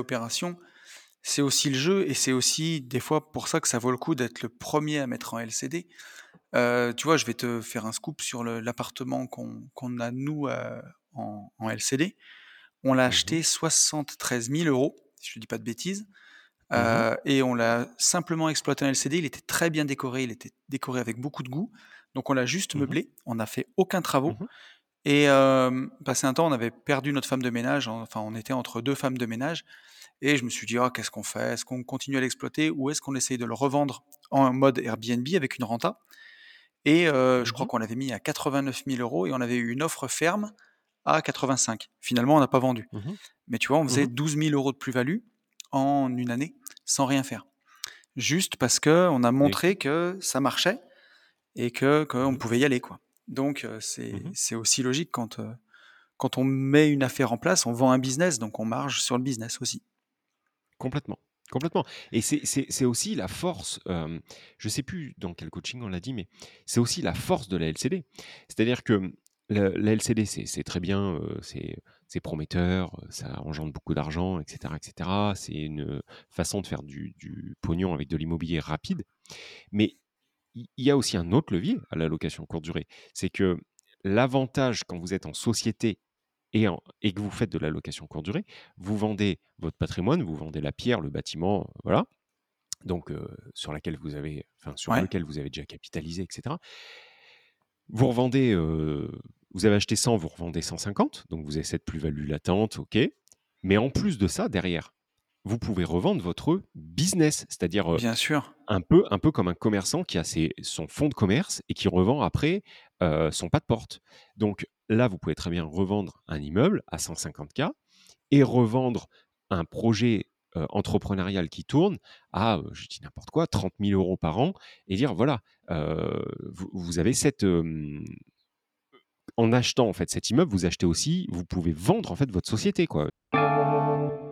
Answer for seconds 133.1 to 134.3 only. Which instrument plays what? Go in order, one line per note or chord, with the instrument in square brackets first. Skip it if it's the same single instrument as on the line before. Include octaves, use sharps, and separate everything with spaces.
[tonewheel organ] D3 [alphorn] A3 [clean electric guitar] C4 A4 G#5 [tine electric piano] F5 D6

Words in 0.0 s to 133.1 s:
opération, c'est aussi le jeu et c'est aussi des fois pour ça que ça vaut le coup d'être le premier à mettre en LCD. Euh, tu vois, je vais te faire un scoop sur l'appartement qu'on a nous euh, en, LCD. On l'a mmh acheté 73 000 euros, si je ne dis pas de bêtises. Mmh euh, et on l'a simplement exploité en LCD. Il était très bien décoré, il était décoré avec beaucoup de goût. Donc on l'a juste mmh meublé, on n'a fait aucun travaux. Et passé un temps, on avait perdu notre femme de ménage, enfin on était entre deux femmes de ménage. Et je me suis dit, oh, qu'est-ce qu'on fait? Est-ce qu'on continue à l'exploiter ou est-ce qu'on essaye de le revendre en mode Airbnb avec une renta? Et euh, je crois mmh qu'on l'avait mis à 89 000 euros et on avait eu une offre ferme à 85. Finalement, on n'a pas vendu. Mmh Mais tu vois, on faisait 12 mmh 000 euros de plus-value en une année sans rien faire. Juste parce qu'on a montré que ça marchait et que qu'on pouvait y aller. quoi. Donc, c'est aussi logique quand, quand on met une affaire en place, on vend un business, donc on marge sur le business aussi. Complètement. Complètement. Et c'est aussi la force, je ne sais plus dans quel coaching on l'a dit, mais c'est aussi la force de la LCD. C'est-à-dire que la, LCD, c'est très bien, c'est prometteur, ça engendre beaucoup d'argent, etc. etc. C'est une façon de faire du, du pognon avec de l'immobilier rapide. Mais il y a aussi un autre levier à la location courte durée. C'est que l'avantage quand vous êtes en société et, que vous faites de la location courte durée, vous vendez votre patrimoine, vous vendez la pierre, le bâtiment, voilà, donc sur laquelle vous avez, enfin sur lequel vous avez déjà capitalisé, etc. Vous revendez, vous avez acheté 100, vous revendez 150, donc vous avez cette plus-value latente, ok. Mais en plus de ça, derrière, vous pouvez revendre votre business, c'est-à-dire Bien sûr. un peu, un peu comme un commerçant qui a ses, son fonds de commerce et qui revend après son pas de porte. Donc là, vous pouvez très bien revendre un immeuble à 150K et revendre un projet entrepreneurial qui tourne à, je dis n'importe quoi, 30 000 euros par an et dire voilà, vous, avez cette, en achetant en fait cet immeuble, vous achetez aussi, vous pouvez vendre en fait votre société quoi.